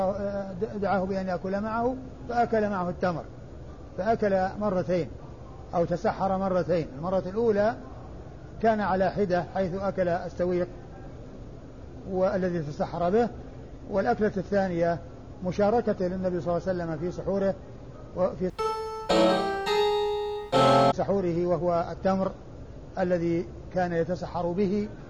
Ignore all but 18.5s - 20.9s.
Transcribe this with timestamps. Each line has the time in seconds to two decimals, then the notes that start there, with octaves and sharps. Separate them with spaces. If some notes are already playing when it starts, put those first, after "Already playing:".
18.59 A4
19.09 E3 F#3 A3 D#4 E4
19.29 G4
19.66 G#4 A5 A#5
20.53 C3 F3 A3 C4 C#4 F4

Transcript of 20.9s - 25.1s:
سحوره وهو التمر الذي كان يتسحر به